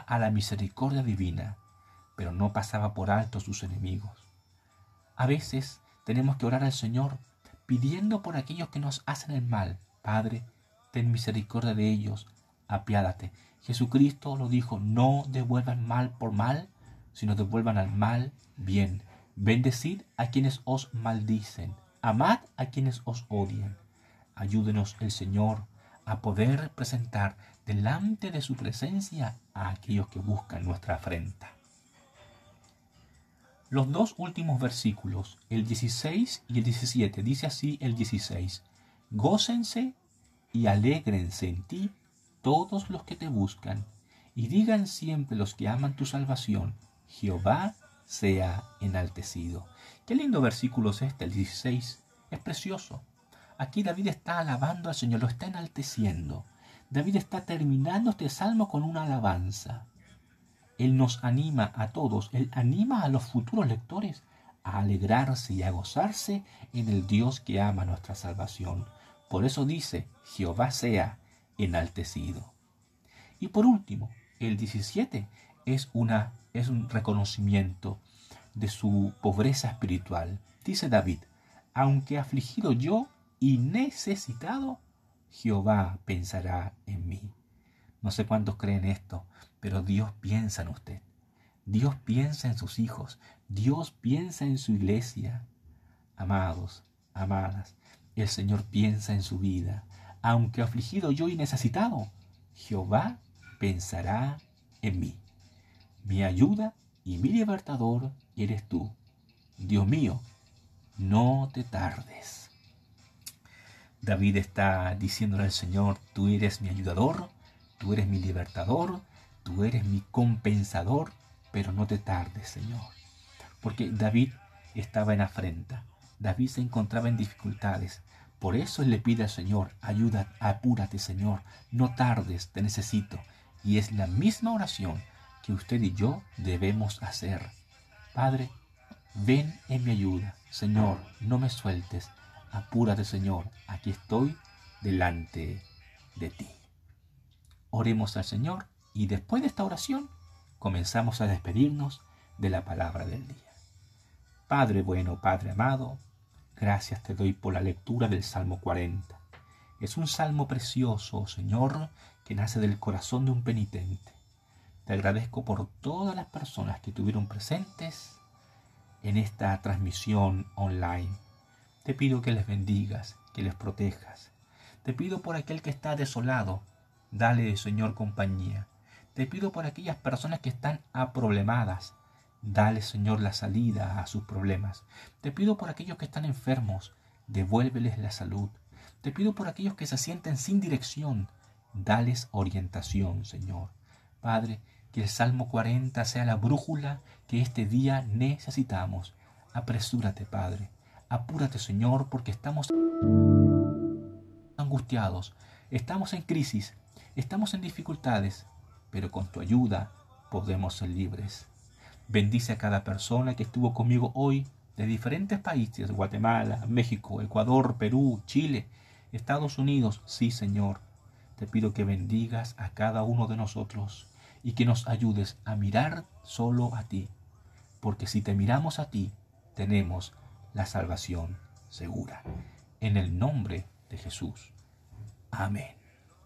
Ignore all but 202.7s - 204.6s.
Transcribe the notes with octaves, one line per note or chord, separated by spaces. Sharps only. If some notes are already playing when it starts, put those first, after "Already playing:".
Already playing: E4
G2 D3 A3 D4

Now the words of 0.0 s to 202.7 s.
a la misericordia divina, pero no pasaba por alto sus enemigos. A veces tenemos que orar al Señor pidiendo por aquellos que nos hacen el mal. Padre, ten misericordia de ellos, apiádate. Jesucristo lo dijo, no devuelvan mal por mal, sino devuelvan al mal bien. Bendecid a quienes os maldicen, amad a quienes os odian. Ayúdenos el Señor a poder presentar delante de su presencia a aquellos que buscan nuestra afrenta. Los dos últimos versículos, el 16 y el 17, dice así el 16, Gócense y alégrense en ti todos los que te buscan, y digan siempre los que aman tu salvación, Jehová sea enaltecido. Qué lindo versículo es este, el 16, es precioso. Aquí David está alabando al Señor, lo está enalteciendo. David está terminando este salmo con una alabanza. Él nos anima a todos, Él anima a los futuros lectores a alegrarse y a gozarse en el Dios que ama nuestra salvación. Por eso dice, Jehová sea enaltecido. Y por último, el 17 es, una, es un reconocimiento de su pobreza espiritual. Dice David, aunque afligido yo y necesitado, Jehová pensará en mí. No sé cuántos creen esto, pero Dios piensa en usted. Dios piensa en sus hijos. Dios piensa en su iglesia. Amados, amadas, el Señor piensa en su vida. Aunque afligido yo y necesitado, Jehová pensará en mí. Mi ayuda y mi libertador eres tú. Dios mío, no te tardes. David está diciéndole al Señor, tú eres mi ayudador, tú eres mi libertador, tú eres mi compensador, pero no te tardes, Señor. Porque David estaba en afrenta, David se encontraba en dificultades, por eso le pide al Señor, ayuda, apúrate, Señor, no tardes, te necesito. Y es la misma oración que usted y yo debemos hacer. Padre, ven en mi ayuda, Señor, no me sueltes, apúrate, Señor, aquí estoy delante de ti. Oremos al Señor y después de esta oración comenzamos a despedirnos de la palabra del día. Padre bueno, Padre amado, gracias te doy por la lectura del Salmo 40. Es un salmo precioso, Señor, que nace del corazón de un penitente. Te agradezco por todas las personas que tuvieron presentes en esta transmisión online. Te pido que les bendigas, que les protejas. Te pido por aquel que está desolado, Dale, Señor, compañía. Te pido por aquellas personas que están aproblemadas. Dale, Señor, la salida a sus problemas. Te pido por aquellos que están enfermos. Devuélveles la salud. Te pido por aquellos que se sienten sin dirección. Dales orientación, Señor. Padre, que el Salmo 40 sea la brújula que este día necesitamos. Apresúrate, Padre. Apúrate, Señor, porque estamos